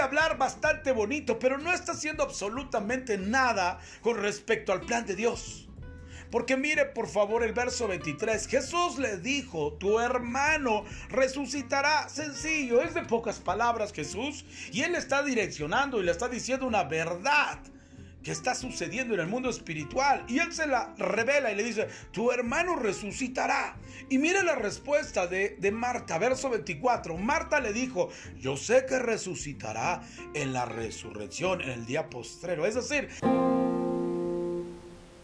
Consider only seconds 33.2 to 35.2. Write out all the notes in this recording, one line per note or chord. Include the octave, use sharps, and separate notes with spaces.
F3 A#3 C4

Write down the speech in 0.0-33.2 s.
hablar bastante bonito, pero no está haciendo absolutamente nada con respecto al plan de Dios. Porque mire por favor el verso 23. Jesús le dijo, tu hermano resucitará. Sencillo, es de pocas palabras Jesús. Y él está direccionando y le está diciendo una verdad que está sucediendo en el mundo espiritual. Y él se la revela y le dice, tu hermano resucitará. Y mire la respuesta de, de, Marta, verso 24. Marta le dijo, yo sé que resucitará en la resurrección, en el día postrero. Es decir,